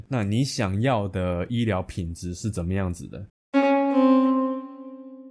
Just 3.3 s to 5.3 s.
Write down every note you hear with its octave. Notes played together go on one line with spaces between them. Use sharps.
C#4
C4